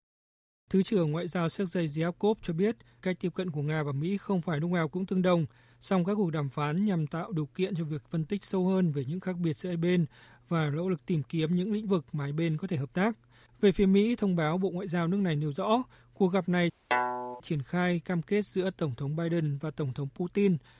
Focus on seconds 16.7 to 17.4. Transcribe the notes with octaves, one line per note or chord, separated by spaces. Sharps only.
B2